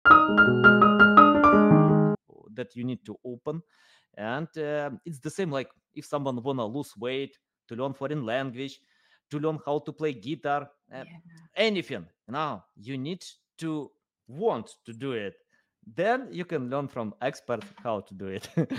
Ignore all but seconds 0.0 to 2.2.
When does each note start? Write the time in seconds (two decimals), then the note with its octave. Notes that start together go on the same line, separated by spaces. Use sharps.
0.05 F6
0.10 D#4 D#6
0.28 G#3
0.38 F6
0.46 B2
0.64 G#3 F6
0.82 G#3 D#6
0.99 G#3 F6
1.17 D4 D#6
1.35 D4
1.44 D6
1.53 G#3
1.71 D#3
1.88 G#3